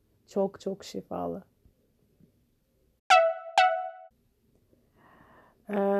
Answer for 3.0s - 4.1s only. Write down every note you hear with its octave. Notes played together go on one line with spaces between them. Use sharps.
E5 F#5
E5 F#5